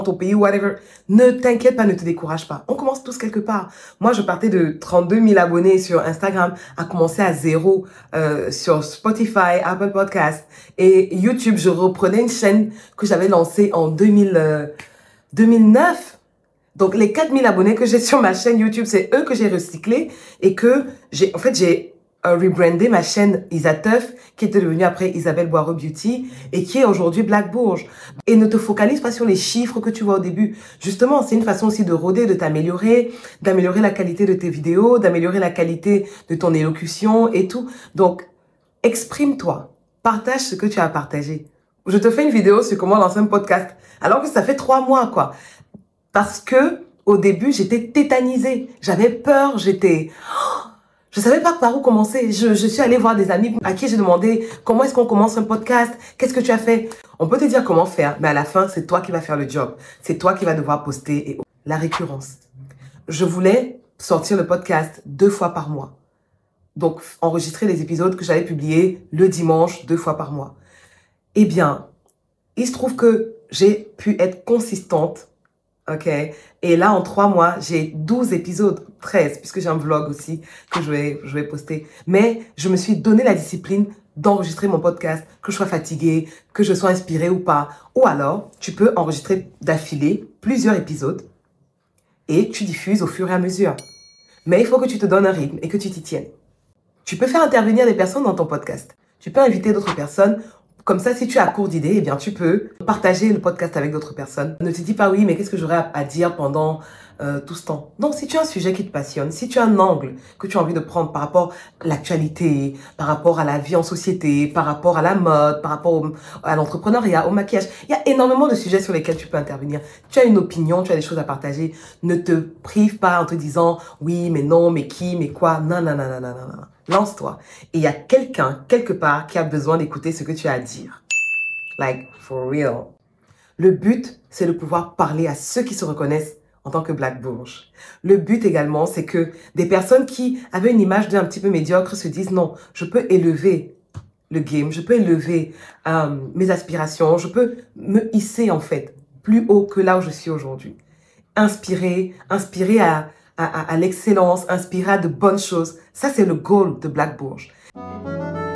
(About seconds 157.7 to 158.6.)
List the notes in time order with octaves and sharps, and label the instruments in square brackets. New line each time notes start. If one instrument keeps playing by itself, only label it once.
[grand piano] F#2 [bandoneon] B3
[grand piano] G#3
[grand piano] E3 [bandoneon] C#4
[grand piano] F#2 [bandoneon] D4
[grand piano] D4 [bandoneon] A4